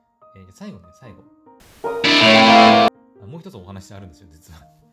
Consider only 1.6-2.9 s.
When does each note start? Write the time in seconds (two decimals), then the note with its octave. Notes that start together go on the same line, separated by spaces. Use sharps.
1.84 A#4 D#6
2.05 D4 E4
2.21 A2 E4 C#5
2.34 C4 G5
2.48 A#3 B3